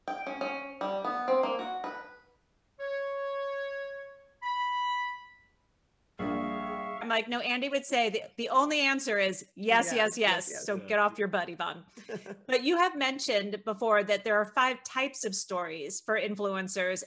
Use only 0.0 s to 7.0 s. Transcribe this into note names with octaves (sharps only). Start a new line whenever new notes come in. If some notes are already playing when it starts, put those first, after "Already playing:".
G5
C#4
C#4
G3
B3
C4
A#3
F#4
B4
C#5
B5
A#1 G3 G#4 E5 F5 C#6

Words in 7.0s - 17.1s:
I'm like, no, Andy would say the, the only answer is yes, yes, yes. yes, yes so get off your butt, Yvonne. but you have mentioned before that there are five types of stories for influencers.